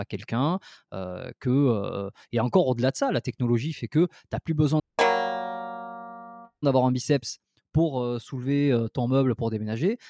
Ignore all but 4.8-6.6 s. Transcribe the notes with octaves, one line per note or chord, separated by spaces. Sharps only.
F#3 G3 A#3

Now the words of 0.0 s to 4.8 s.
quelqu'un euh, que euh, et encore au-delà de ça la technologie fait que t'as plus besoin